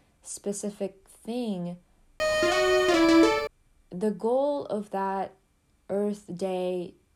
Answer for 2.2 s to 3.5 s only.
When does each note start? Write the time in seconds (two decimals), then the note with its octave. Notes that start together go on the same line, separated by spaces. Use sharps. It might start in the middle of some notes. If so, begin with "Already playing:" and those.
Already playing: D#5
2.43 F4
2.52 F#4
2.88 F4
2.94 E4 D5
3.09 E4
3.23 A4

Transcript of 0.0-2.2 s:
specific thing,